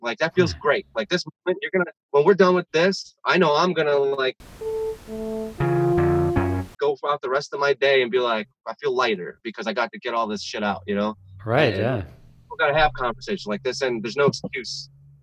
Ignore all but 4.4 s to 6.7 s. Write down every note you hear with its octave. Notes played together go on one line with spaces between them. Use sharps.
A4
A3
C#3 E3 F4
F2 D3
F#2 C#4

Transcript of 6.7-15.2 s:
go out the rest of my day and be like, I feel lighter because I got to get all this shit out. You know, right? And yeah. We gotta have conversations like this, and there's no excuse